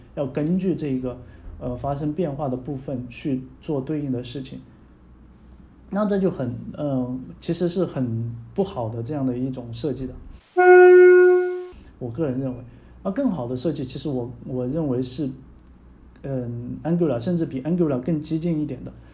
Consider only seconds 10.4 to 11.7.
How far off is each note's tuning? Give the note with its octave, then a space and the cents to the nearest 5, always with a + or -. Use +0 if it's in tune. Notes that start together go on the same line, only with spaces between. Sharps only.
F#4 -40